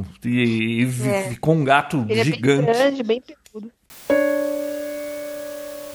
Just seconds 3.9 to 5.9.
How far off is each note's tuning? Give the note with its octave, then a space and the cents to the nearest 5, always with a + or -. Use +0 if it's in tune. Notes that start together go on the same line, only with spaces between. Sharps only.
D4 +0 C#5 -5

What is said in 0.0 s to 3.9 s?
e, é. com um gato Ele gigante. É bem grande, bem peludo.